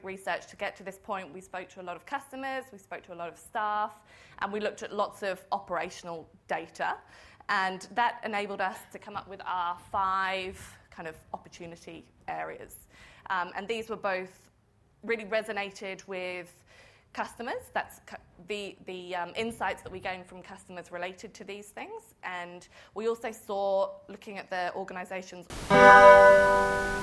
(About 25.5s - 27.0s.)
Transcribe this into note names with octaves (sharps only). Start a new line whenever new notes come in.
G3 B3